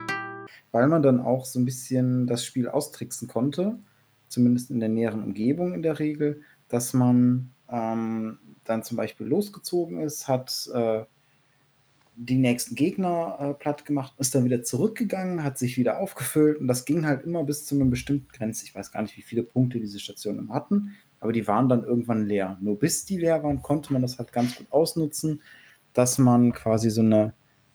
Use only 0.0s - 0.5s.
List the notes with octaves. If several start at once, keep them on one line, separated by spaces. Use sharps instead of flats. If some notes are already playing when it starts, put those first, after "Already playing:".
Already playing: A#2 G3 E4
G4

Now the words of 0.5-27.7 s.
weil man dann auch so ein bisschen das Spiel austricksen konnte zumindest in der näheren Umgebung in der Regel, dass man ähm, dann zum Beispiel losgezogen ist, hat äh, die nächsten Gegner äh, platt gemacht, ist dann wieder zurückgegangen, hat sich wieder aufgefüllt und das ging halt immer bis zu einer bestimmten Grenze. Ich weiß gar nicht, wie viele Punkte diese Stationen hatten, aber die waren dann irgendwann leer. Nur bis die leer waren, konnte man das halt ganz gut ausnutzen, dass man quasi so eine